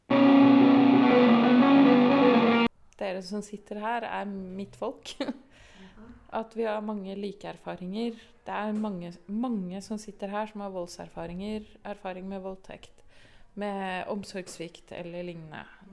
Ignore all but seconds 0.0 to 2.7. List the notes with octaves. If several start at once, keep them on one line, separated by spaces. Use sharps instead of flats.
B2 C#4
B2
B2
B2
B2
B2
G1 B3
G2 A#3
G2 B3
G1 C#4
G2
B3
G1
G2 C#4
G1 B3
A#3
A#3